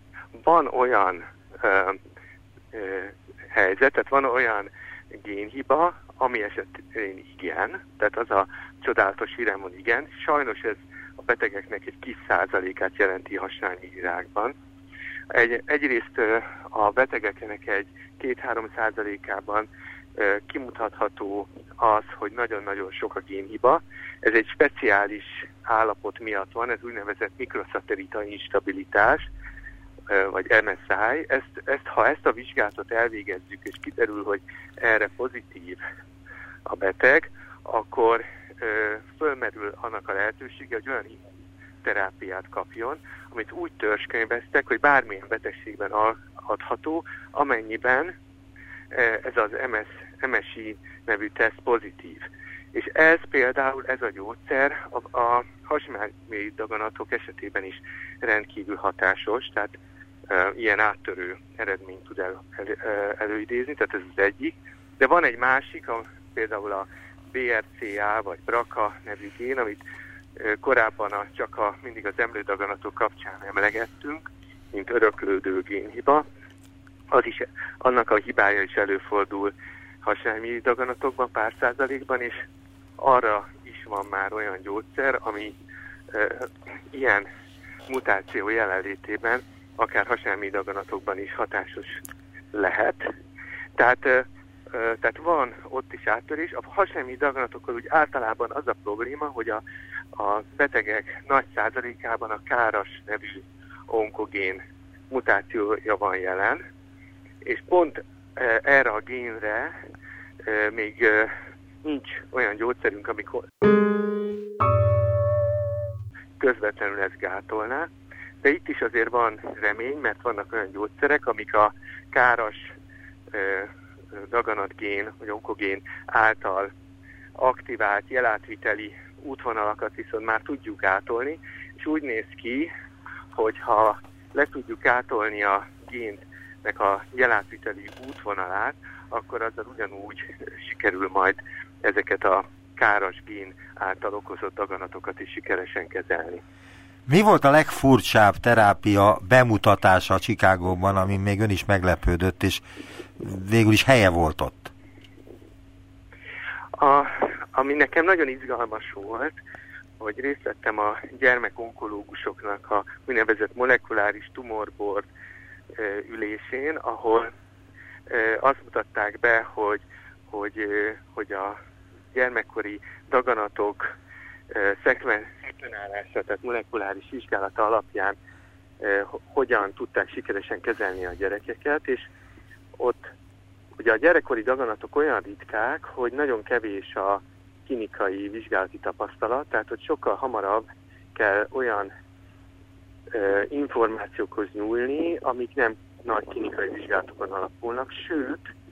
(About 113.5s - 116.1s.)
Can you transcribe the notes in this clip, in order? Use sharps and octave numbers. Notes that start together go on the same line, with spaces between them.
G3 G#3 G#4 A4
F#2 A2 D5 C#6 D#6 E6